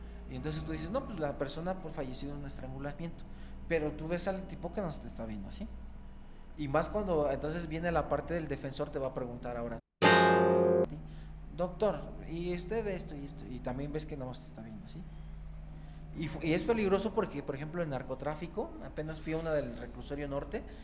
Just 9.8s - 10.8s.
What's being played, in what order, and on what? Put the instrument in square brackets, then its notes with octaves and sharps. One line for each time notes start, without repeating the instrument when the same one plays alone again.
[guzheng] F#2 F3 G#3 C5 A#5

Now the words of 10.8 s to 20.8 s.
ti, doctor, y este de esto y esto. Y también ves que nada más te está viendo así. Y, es peligroso porque, por ejemplo, en narcotráfico, apenas fui a una del reclusorio norte,